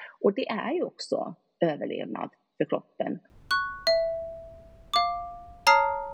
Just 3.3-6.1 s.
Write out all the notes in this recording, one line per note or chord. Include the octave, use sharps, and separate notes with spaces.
C#6 F#6
E5
F5 D6
C#5 A5 A#5 D#6 F6 C7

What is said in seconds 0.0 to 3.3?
och det är ju också överlevnad för kroppen.